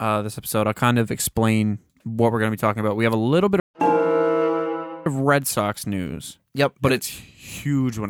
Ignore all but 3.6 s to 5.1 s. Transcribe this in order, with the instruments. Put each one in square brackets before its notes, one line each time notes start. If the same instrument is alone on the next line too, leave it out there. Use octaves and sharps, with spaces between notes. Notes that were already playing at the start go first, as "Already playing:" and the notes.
[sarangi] E3 [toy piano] D4 [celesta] D#4 C5 C6 [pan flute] A#4